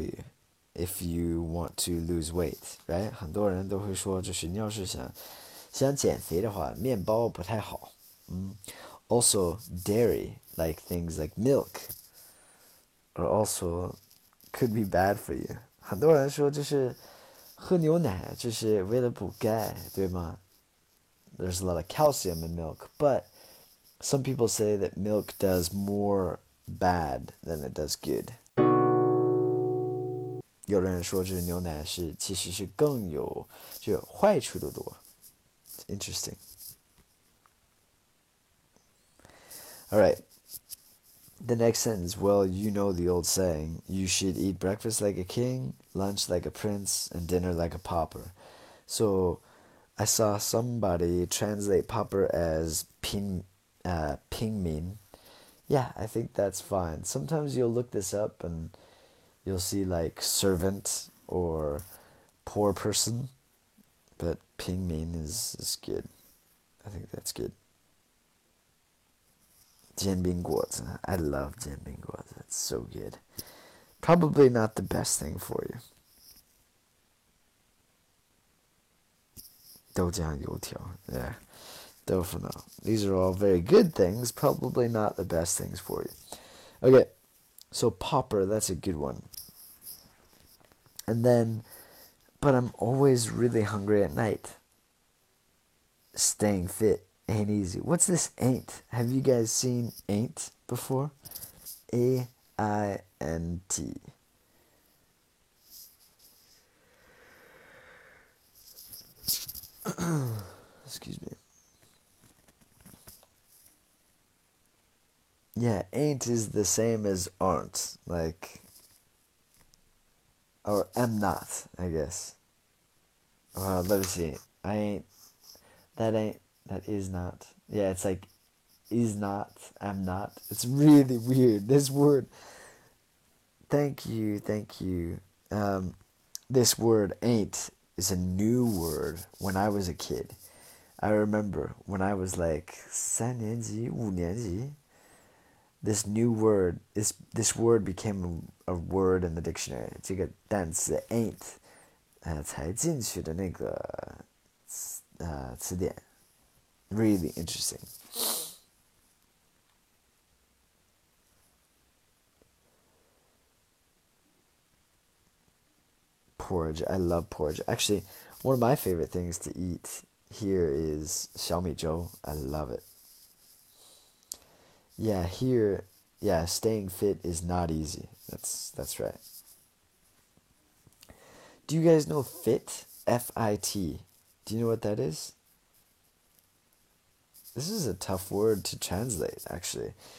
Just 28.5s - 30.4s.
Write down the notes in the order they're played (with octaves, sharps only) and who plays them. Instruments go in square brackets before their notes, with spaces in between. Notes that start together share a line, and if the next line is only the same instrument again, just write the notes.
[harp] B2 D3 D#4 F#4